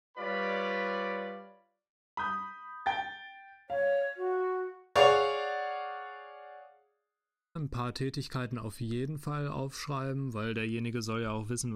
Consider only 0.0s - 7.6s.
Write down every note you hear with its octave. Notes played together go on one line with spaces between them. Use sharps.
G3 F4 B4 C#5 D5 B5
B5 D#6 G6
G5 A6
C#5 F5
F#4
G#4 C#5 D5 F5 F#5